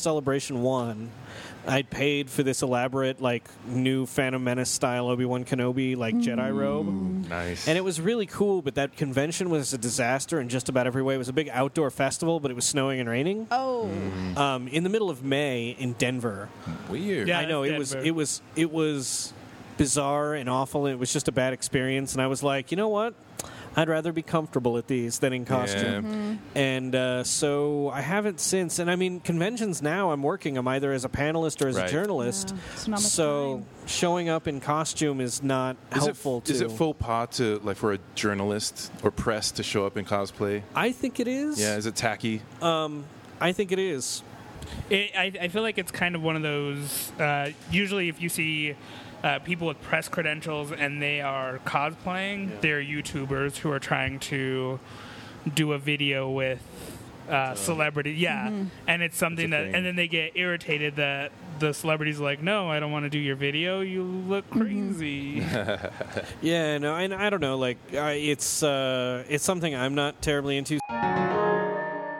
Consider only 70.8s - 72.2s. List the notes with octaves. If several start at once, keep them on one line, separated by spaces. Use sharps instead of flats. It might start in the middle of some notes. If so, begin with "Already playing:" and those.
Already playing: G#5
A#3 A#4 D5
F#3 F#4
F4
F#3 F#4
D#3 D#4 G#4
D4
D5
D4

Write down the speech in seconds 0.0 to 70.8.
Celebration One. I'd paid for this elaborate, like new Phantom Menace style Obi Wan Kenobi like Jedi mm. robe, Nice. and it was really cool. But that convention was a disaster in just about every way. It was a big outdoor festival, but it was snowing and raining. Oh, mm. Um, in the middle of May in Denver. weird. Yeah. I know it that's was it was it was bizarre and awful. And it was just a bad experience, and I was like, you know what? I'd rather be comfortable at these than in costume. And uh, so I haven't since. And I mean, conventions now. I'm working. I'm either as a panelist or as Right. a journalist. Yeah, it's not much so time. showing up in costume is not Is helpful it, to. is it faux pas to like for a journalist or press to show up in cosplay? I think it is. Yeah, is it tacky? I think it is. It, I, I feel like it's kind of one of those. Uh, usually, if you see uh, people with press credentials and they are cosplaying, they're YouTubers who are trying to do a video with uh, celebrity. Yeah, and it's something It's that, thing. and then they get irritated that the celebrity's like, "No, I don't want to do your video. You look crazy." Yeah, no, and I don't know. Like, I, it's uh, it's something I'm not terribly into.